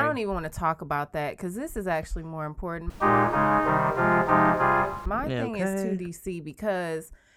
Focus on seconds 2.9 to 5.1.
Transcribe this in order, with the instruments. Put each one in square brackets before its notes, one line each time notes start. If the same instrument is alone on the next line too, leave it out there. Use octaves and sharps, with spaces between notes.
[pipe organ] A#2 G#3 D#4 G4
C#3 G#3 D#4
C3 D#3 G3
C3 F3 G#3 F4
C3 F3 G#3 D#4 G4
C3 G3 F4 G#4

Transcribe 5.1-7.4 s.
My Yeah, thing is to. DC because